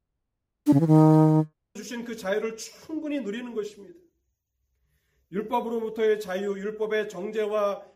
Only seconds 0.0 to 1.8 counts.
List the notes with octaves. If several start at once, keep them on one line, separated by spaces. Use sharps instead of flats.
D4
C#3
E3
D#3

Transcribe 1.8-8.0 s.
주신 그 자유를 충분히 누리는 것입니다. 율법으로부터의 자유, 율법의 정죄와